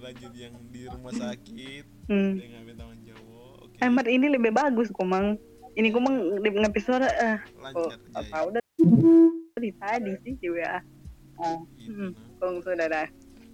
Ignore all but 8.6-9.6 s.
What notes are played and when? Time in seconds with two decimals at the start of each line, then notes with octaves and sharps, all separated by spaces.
8.79 E4
8.85 F3
8.90 A#3
8.96 C#3
9.02 E4